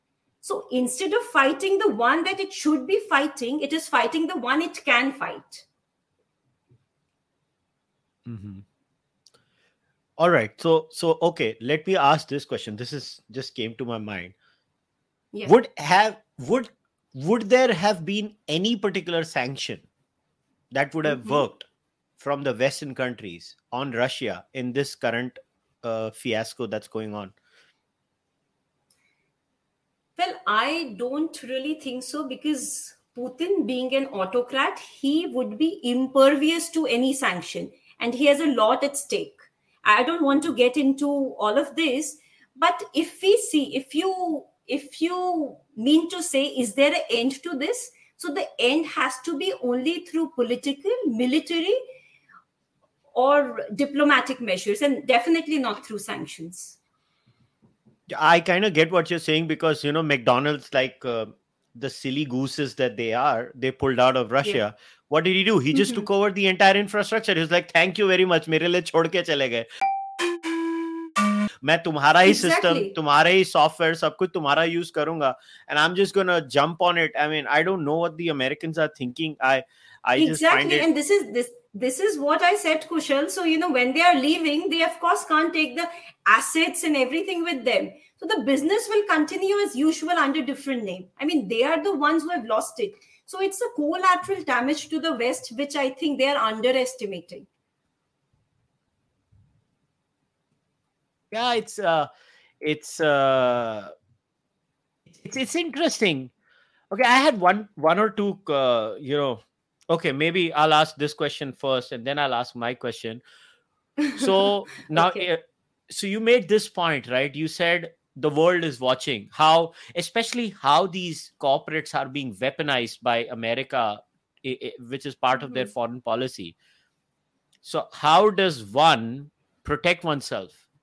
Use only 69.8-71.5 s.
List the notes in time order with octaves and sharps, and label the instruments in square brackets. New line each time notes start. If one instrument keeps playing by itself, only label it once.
[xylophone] G5
[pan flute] F4
E4
[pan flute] G#3 [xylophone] D6